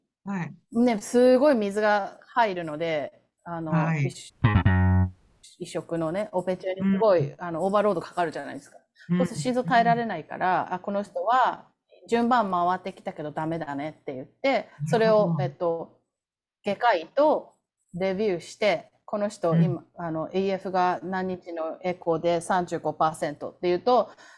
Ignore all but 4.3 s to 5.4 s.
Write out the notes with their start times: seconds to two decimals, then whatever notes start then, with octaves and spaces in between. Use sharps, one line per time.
4.44 G#2
4.55 E2
4.65 F#2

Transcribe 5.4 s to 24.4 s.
移植のね、オペ中にすごい、あのオーバーロードかかるじゃないですか。そうすると心臓耐えられないから、あ、この人は順番回ってきたけどダメだねって言って、それを、えっと、外科医と レビューして、この人、今、あの、AF が何日のエコーで35%っていうと、